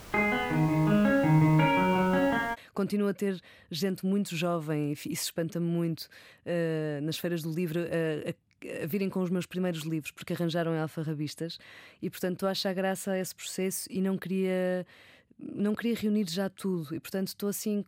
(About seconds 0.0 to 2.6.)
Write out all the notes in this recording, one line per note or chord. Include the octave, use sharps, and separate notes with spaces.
G#3 G#4
B3
D#3
D#3
G#3
C#4
D#3
D#3
C#4 A#4
F#3
F#3
C#4
A#3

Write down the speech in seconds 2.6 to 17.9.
Continuo a ter gente muito jovem, e isso espanta-me muito uh, nas feiras do livro. Uh, a a virem com os meus primeiros livros, porque arranjaram alfarrabistas, e portanto estou a achar graça a esse processo e não queria. Não queria reunir já tudo e, portanto, estou assim.